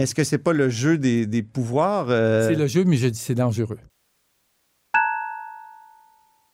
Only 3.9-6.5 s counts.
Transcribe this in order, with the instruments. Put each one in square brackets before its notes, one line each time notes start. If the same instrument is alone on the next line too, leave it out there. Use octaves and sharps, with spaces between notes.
[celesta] A5 A#5 F#6 G#6 E7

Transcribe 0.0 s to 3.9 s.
Mais est-ce que c'est pas le jeu des, des pouvoirs? euh, C'est le jeu, mais je dis c'est dangereux.